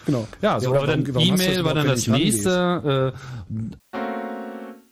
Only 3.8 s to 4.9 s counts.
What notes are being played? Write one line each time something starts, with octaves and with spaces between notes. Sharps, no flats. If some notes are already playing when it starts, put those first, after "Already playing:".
A3 A#3 C4 C#4 F#4